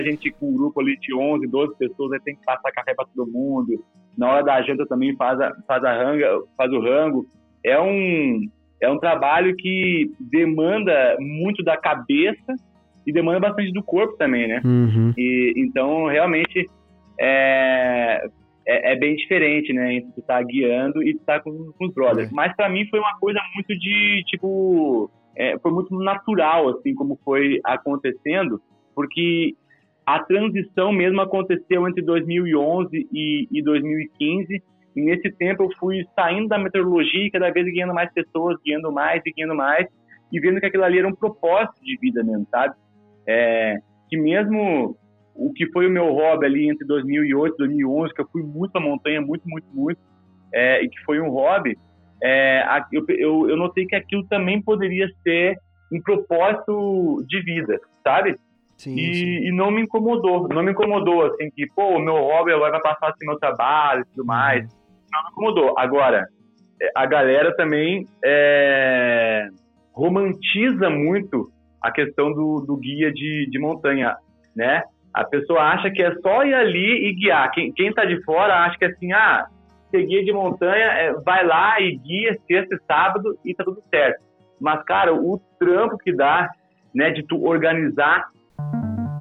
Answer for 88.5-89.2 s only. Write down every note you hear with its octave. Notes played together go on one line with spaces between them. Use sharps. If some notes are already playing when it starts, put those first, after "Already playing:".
D3
A#3
G2 A3
A#3
D3